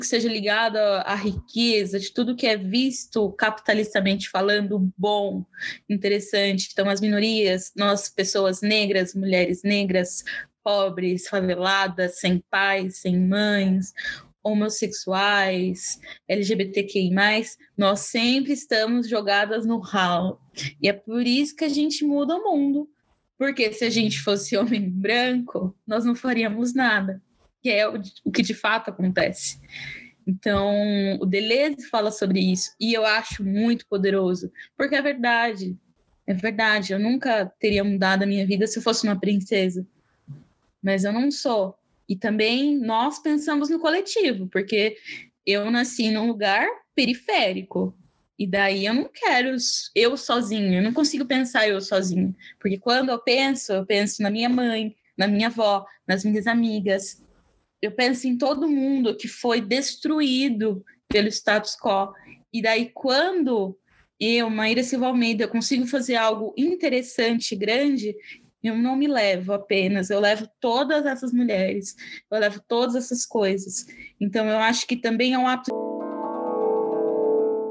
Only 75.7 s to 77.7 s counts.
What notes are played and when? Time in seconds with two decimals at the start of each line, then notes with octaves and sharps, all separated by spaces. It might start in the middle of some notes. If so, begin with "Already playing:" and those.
Already playing: A3 B3 D4 E4
76.00 D#4 F4
76.11 D4 E4
76.23 C#4 D#4
76.34 A3 B3
76.47 G3 A3
76.61 G3 A3
76.77 E3
76.85 D3
76.92 D#3
77.08 D3
77.23 C#3
77.38 C3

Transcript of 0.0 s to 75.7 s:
que seja ligado à riqueza, de tudo que é visto capitalistamente falando bom, interessante. Então, as minorias, nós, pessoas negras, mulheres negras, pobres, faveladas, sem pais, sem mães, homossexuais, LGBTQI+, nós sempre estamos jogadas no ralo. E é por isso que a gente muda o mundo. Porque se a gente fosse homem branco, nós não faríamos nada que é o, o que de fato acontece. Então, o Deleuze fala sobre isso e eu acho muito poderoso, porque é verdade. É verdade, eu nunca teria mudado a minha vida se eu fosse uma princesa. Mas eu não sou. E também nós pensamos no coletivo, porque eu nasci num lugar periférico. E daí eu não quero eu sozinho, eu não consigo pensar eu sozinho. Porque quando eu penso, eu penso na minha mãe, na minha avó, nas minhas amigas, eu penso em todo mundo que foi destruído pelo status quo. E daí, quando eu, Maíra Silva Almeida, consigo fazer algo interessante, grande, eu não me levo apenas, eu levo todas essas mulheres, eu levo todas essas coisas. Então, eu acho que também é um ato